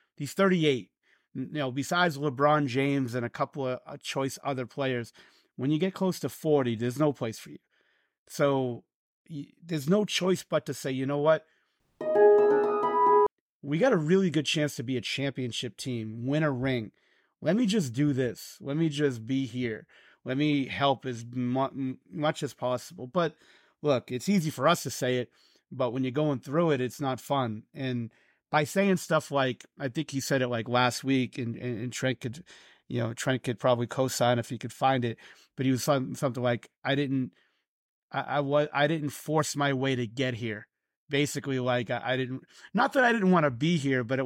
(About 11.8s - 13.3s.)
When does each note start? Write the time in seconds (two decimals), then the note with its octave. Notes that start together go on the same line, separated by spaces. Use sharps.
12.01 D#5
12.15 G#4
12.38 E6
12.50 D4
12.63 D#6
12.83 B5
13.06 G#4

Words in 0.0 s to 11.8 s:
He's 38. You know, besides LeBron James and a couple of uh, choice other players, when you get close to 40, there's no place for you. So there's no choice but to say, you know what?